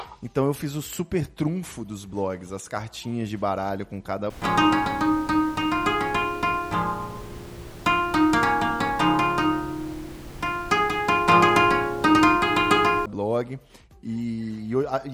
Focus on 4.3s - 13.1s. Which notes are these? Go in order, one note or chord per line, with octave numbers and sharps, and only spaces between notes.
A#2 F3 G#3 C#4
D#4
C#4
C#4
D#4
D#4
D#4
F4
G#4
C#4
F4
F4
A#2 F3 G#3
F4
D#4
A#3
C#4
A#3
C#4
C#3 F3 G#3 D#4
F4
D#4
F4
G#4
G#4
F4
A#2 F3 G#3 F4
G#4
F4
C#4
D#4
D#4
F4
G#4
F4
G#4
F4